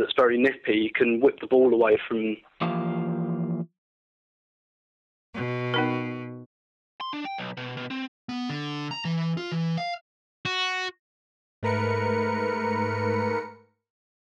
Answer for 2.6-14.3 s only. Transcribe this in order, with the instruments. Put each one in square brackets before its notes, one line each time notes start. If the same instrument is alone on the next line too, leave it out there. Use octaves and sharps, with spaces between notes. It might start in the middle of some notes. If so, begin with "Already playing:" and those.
[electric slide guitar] E3 F3 A#3 F4 G4 F5
[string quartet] B2
[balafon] B3 D#4 A#4
[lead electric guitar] C6
D4
G5
B1
B2
B2
C4
B3
D3
A#5
E3
F4
E3
F5
[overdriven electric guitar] F#4
[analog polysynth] G#2 A3 A#4 B4 C#7